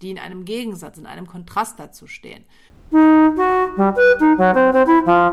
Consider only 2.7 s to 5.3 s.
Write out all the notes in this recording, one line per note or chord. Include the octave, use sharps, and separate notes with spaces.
D#4
F#4
G3
B4
D#4
F#3
C4
C4
E4
F3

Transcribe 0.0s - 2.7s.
die in einem Gegensatz, in einem Kontrast dazu stehen.